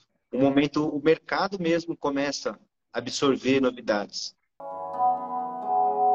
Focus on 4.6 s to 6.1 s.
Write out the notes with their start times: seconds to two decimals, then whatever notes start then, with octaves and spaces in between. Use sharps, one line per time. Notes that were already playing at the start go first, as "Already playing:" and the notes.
Already playing: E3 C#4 E4
4.71 F#2
4.93 F#2 B3
5.17 F#2
5.39 E3
5.62 B2 G#3
5.85 F#3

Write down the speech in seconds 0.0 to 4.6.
o momento, o mercado mesmo começa a absorver novidades.